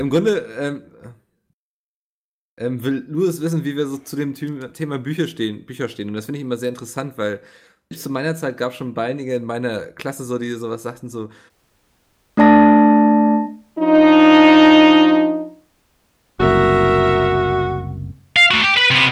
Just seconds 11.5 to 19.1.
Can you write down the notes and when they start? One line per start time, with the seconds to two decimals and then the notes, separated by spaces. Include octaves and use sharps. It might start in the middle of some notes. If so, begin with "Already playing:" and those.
12.37 A3 D4 D5 A5 A#6
13.79 F3 D4 D#4
16.40 F#1 C2 F#4 A#4 E5
18.36 F5
18.51 A3 F#4
18.63 G4
18.76 B4 B5
18.91 C3 B3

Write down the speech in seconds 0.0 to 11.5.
Im Grunde ähm, ähm, will Louis wissen, wie wir so zu dem Thema Bücher stehen, Bücher stehen. Und das finde ich immer sehr interessant, weil zu meiner Zeit gab es schon einige in meiner Klasse so, die sowas sagten, so,